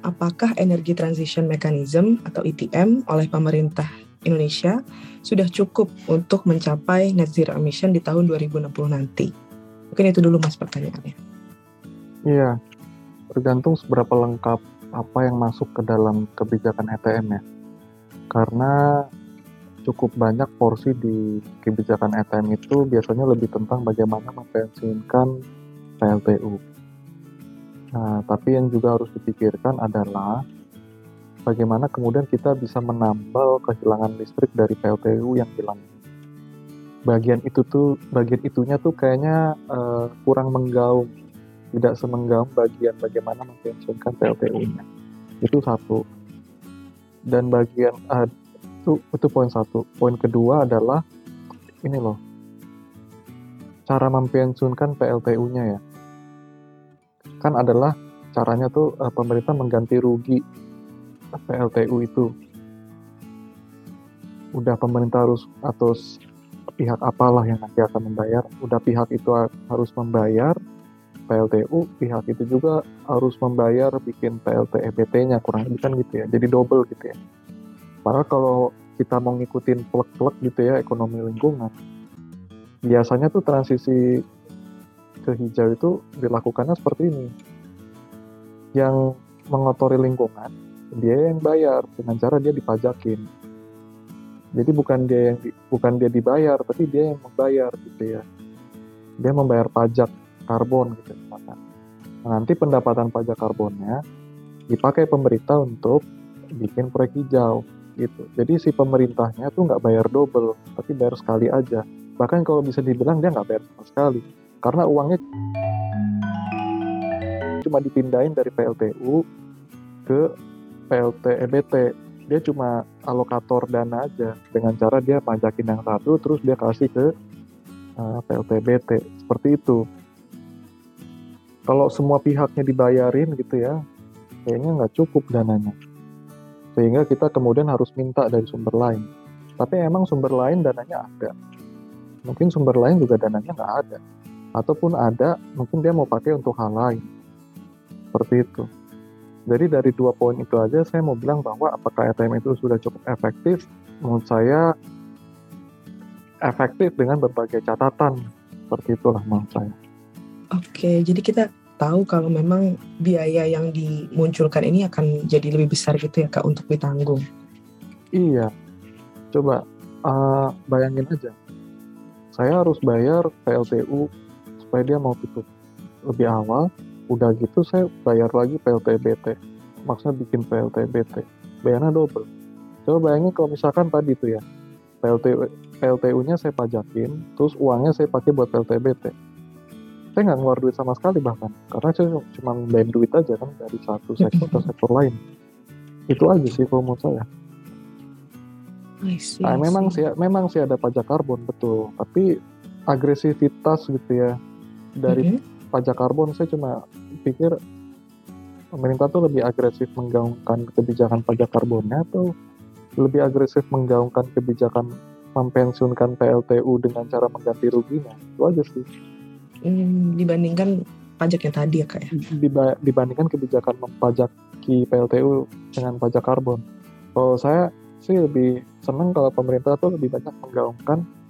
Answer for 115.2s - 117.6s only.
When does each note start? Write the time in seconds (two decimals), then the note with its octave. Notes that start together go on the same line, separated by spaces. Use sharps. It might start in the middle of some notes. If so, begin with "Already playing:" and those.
Already playing: C#4
115.33 G#2
115.55 E5
115.62 G#2 F#5
115.93 G#3
116.22 F#3 B5
116.34 G#5
116.46 F#5
116.52 E4
116.59 G#5
116.81 F#3 F#5
117.02 E5
117.11 F#2
117.22 C#5
117.41 B3 G#4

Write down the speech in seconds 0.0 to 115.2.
apakah energy transition mechanism atau ETM oleh pemerintah Indonesia sudah cukup untuk mencapai net zero emission di tahun 2060 nanti? Mungkin itu dulu Mas pertanyaannya. Iya. Tergantung seberapa lengkap apa yang masuk ke dalam kebijakan ETM ya. Karena cukup banyak porsi di kebijakan ETM itu biasanya lebih tentang bagaimana mempensiunkan PLTU. Nah, tapi yang juga harus dipikirkan adalah bagaimana kemudian kita bisa menambal kehilangan listrik dari PLTU yang hilang. Bagian itu tuh, bagian itunya tuh kayaknya eh, kurang menggaung, tidak semenggaung bagian bagaimana mempensiunkan PLTU-nya. Itu satu. Dan bagian eh, itu itu poin satu. Poin kedua adalah ini loh, cara mempensiunkan PLTU-nya ya kan adalah caranya tuh eh, pemerintah mengganti rugi PLTU itu. Udah pemerintah harus atau pihak apalah yang nanti akan membayar, udah pihak itu ha- harus membayar PLTU, pihak itu juga harus membayar bikin PLT EBT-nya kurang lebih kan gitu ya. Jadi double gitu ya. Padahal kalau kita mau ngikutin plek-plek gitu ya ekonomi lingkungan, biasanya tuh transisi ke hijau itu dilakukannya seperti ini. Yang mengotori lingkungan, dia yang bayar dengan cara dia dipajakin. Jadi bukan dia yang di- bukan dia dibayar, tapi dia yang membayar gitu ya. Dia membayar pajak karbon gitu misalkan. Nah, nanti pendapatan pajak karbonnya dipakai pemerintah untuk bikin proyek hijau gitu. Jadi si pemerintahnya tuh nggak bayar double, tapi bayar sekali aja. Bahkan kalau bisa dibilang dia nggak bayar sama sekali karena uangnya